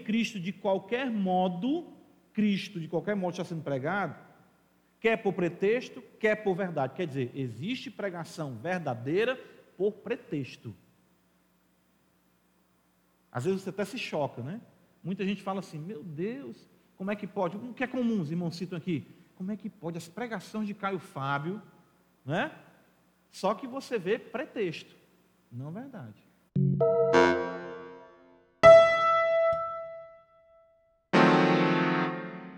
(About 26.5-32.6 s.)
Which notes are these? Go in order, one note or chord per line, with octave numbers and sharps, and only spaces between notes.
C#3 F#3
A#4 E5
F2
E5
D#3 F3 F#3 A3 C4